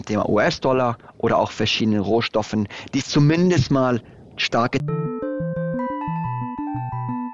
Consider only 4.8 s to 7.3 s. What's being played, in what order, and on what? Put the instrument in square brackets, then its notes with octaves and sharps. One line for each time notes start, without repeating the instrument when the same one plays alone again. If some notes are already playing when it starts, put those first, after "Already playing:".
Already playing: [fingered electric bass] D3
[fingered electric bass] E3 [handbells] A4
[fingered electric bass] B3
[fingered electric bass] D4 [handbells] C5
[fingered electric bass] E3
[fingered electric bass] E3 [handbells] C5
[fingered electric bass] B3
[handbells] B5
[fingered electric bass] D4
[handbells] A5
[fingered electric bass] E3
[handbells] A5
[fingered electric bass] B2 [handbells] B5
[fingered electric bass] B3
[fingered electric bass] D4 [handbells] A5
[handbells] G5
[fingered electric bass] B2 [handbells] A5
[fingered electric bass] B2 [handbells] B5
[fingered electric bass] B3 [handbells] A5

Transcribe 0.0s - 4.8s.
Thema US-Dollar oder auch verschiedenen Rohstoffen, die zumindest mal starke